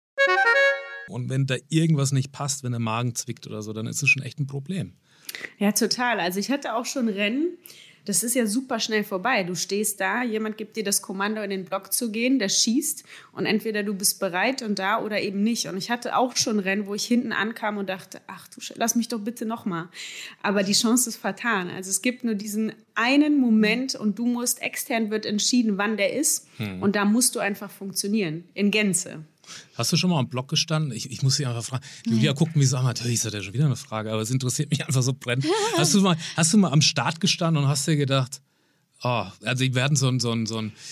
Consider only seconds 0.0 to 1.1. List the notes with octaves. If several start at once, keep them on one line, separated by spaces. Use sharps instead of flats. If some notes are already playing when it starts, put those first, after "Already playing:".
C#5
F#4
G5
A#4
C#5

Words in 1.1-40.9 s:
Und wenn da irgendwas nicht passt, passt, wenn der Magen zwickt oder so, dann ist es schon echt ein Problem. Ja, total. Also ich hatte auch schon Rennen, das ist ja super schnell vorbei. Du stehst da, jemand gibt dir das Kommando, in den Block zu gehen, der schießt und entweder du bist bereit und da oder eben nicht. Und ich hatte auch schon Rennen, wo ich hinten ankam und dachte, ach du, lass mich doch bitte nochmal. Aber die Chance ist vertan. Also es gibt nur diesen einen Moment und du musst, extern wird entschieden, wann der ist. Hm. Und da musst du einfach funktionieren, in Gänze. Hast du schon mal am Block gestanden? Ich, ich muss dich einfach fragen. Julia guckt mich so an, natürlich ist das ja schon wieder eine Frage, aber es interessiert mich einfach so brennend. Hast du mal, hast du mal am Start gestanden und hast dir gedacht, oh, also wir hatten so ein, so ein, so ein